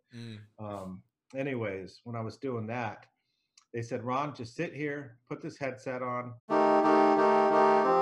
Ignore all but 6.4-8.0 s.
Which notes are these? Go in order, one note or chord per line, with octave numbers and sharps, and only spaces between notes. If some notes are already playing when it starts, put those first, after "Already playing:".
D#3 A3 D#4 G4
D#3 A3 D#4 G4
D#3 A3 D#4 G4
D#3 A3 D#4 G4
F3 C4 G4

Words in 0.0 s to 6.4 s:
Mm. Um, anyways, when I was doing that, they said, Ron, just sit here, put this headset on.